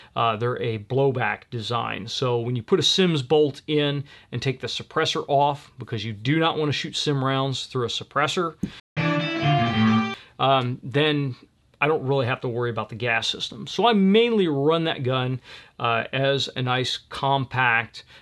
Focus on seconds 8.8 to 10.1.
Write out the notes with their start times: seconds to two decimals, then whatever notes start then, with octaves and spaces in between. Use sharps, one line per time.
8.97 E3 D4
9.20 E4
9.35 E4
9.43 D3 F4
9.58 A#2
9.65 G4
9.73 A2
9.87 G4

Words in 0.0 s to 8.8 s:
Uh, they're a blowback design. So when you put a Sims bolt in and take the suppressor off, because you do not want to shoot sim rounds through a suppressor,